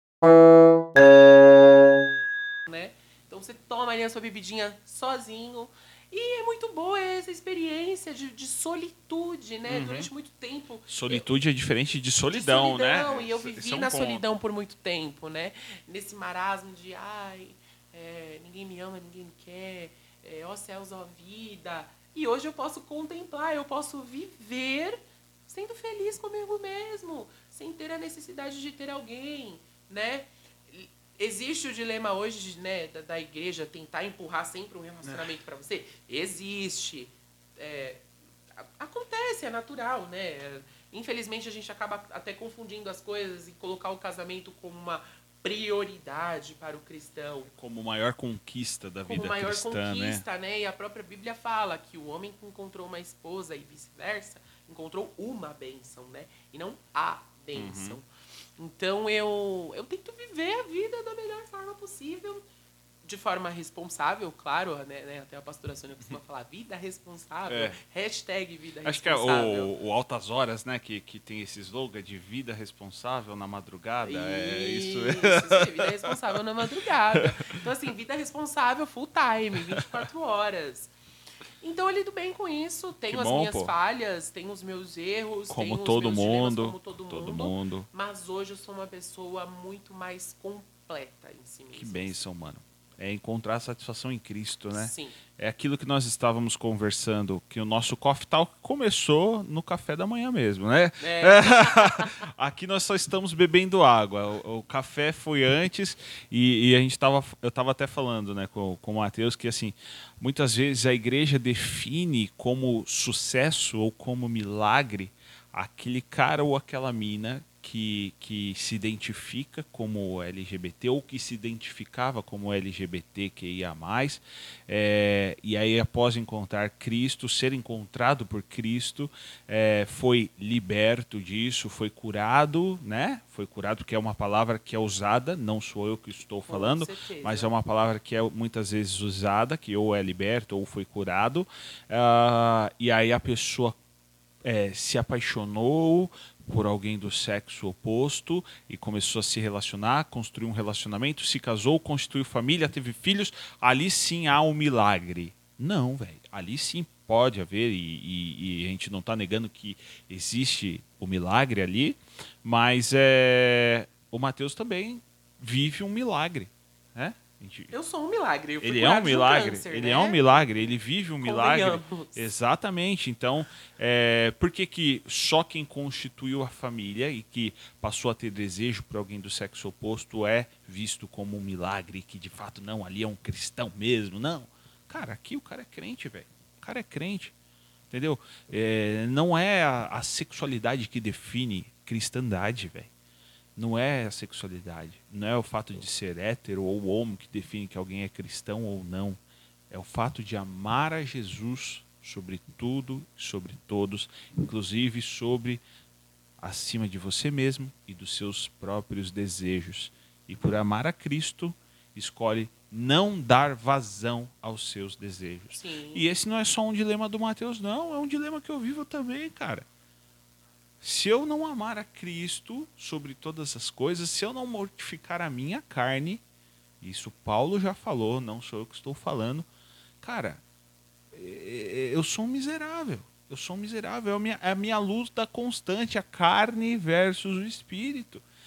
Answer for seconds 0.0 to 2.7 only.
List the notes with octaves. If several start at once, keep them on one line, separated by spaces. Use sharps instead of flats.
E3
C#3 G#6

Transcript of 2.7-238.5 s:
né? Então você toma ali a sua bebidinha sozinho. E é muito boa essa experiência de, de solitude, né? Durante muito tempo. Solitude é diferente de de solidão, solidão, né? E eu vivi é um na ponto. solidão por muito tempo, né? Nesse marasmo de, ai, é, ninguém me ama, ninguém me quer, é, ó céus, ó vida. E hoje eu posso contemplar, eu posso viver sendo feliz comigo mesmo, sem ter a necessidade de ter alguém, né? Existe o dilema hoje né, da, da igreja tentar empurrar sempre um relacionamento para você? Existe. É, acontece, é natural, né? Infelizmente a gente acaba até confundindo as coisas e colocar o casamento como uma prioridade para o cristão Como maior conquista da como vida maior cristã, né? conquista, né? E a própria Bíblia fala que o homem que encontrou uma esposa e vice-versa encontrou uma bênção, né? E não a bênção. Uhum. Então eu, eu tento viver a vida da melhor forma possível, de forma responsável, claro, né? né? Até a pastora Sônia costuma falar vida responsável, É. hashtag vida Acho que é responsável. o, o Altas Horas, né? Que, que tem esse slogan de vida responsável na madrugada. É isso. Isso, isso aí, vida responsável na madrugada. Então, assim, vida responsável full time, 24 horas. Então eu lido bem com isso, tenho Que as bom, minhas pô. falhas, tenho os meus erros, Como tenho todo os meus dilemas, mundo. como todo, todo mundo, mundo. Mas hoje eu sou uma pessoa muito mais completa em si mesma. Que bênção, mano. É encontrar satisfação em Cristo, né? Sim. É aquilo que nós estávamos conversando, que o nosso Coffee Talk começou no café da manhã mesmo, né? É. Aqui nós só estamos bebendo água. O, o café foi antes e, e a gente tava, eu estava até falando, né, com, com o Matheus que assim, muitas vezes a igreja define como sucesso ou como milagre aquele cara ou aquela mina que, que se identifica como LGBT ou que se identificava como LGBTQIA+, é, e aí após encontrar Cristo, ser encontrado por Cristo, é, foi liberto disso, foi curado, né? Foi curado porque é uma palavra que é usada, não sou eu que estou falando, mas é uma palavra que é muitas vezes usada, que ou é liberto ou foi curado, uh, e aí a pessoa é, se apaixonou por alguém do sexo oposto e começou a se relacionar, construiu um relacionamento, se casou, constituiu família, teve filhos, ali sim há um milagre. Não, velho. Ali sim pode haver, e, e, e a gente não está negando que existe o milagre ali, mas é, o Mateus também vive um milagre. Né? Gente... Eu sou um milagre. Ele é um milagre. Câncer, ele né? é um milagre. Ele vive um milagre. Exatamente. Então, é, por que, que só quem constituiu a família e que passou a ter desejo por alguém do sexo oposto é visto como um milagre? Que de fato não, ali é um cristão mesmo? Não. Cara, aqui o cara é crente, velho. O cara é crente. Entendeu? É, não é a, a sexualidade que define cristandade, velho não é a sexualidade, não é o fato de ser hétero ou homo que define que alguém é cristão ou não. É o fato de amar a Jesus sobre tudo, sobre todos, inclusive sobre acima de você mesmo e dos seus próprios desejos. E por amar a Cristo, escolhe não dar vazão aos seus desejos. Sim. E esse não é só um dilema do Mateus, não, é um dilema que eu vivo também, cara. Se eu não amar a Cristo sobre todas as coisas, se eu não mortificar a minha carne, isso Paulo já falou, não sou eu que estou falando, cara, é, é, eu sou um miserável. Eu sou um miserável. É a minha, é a minha luta constante, a carne versus o espírito.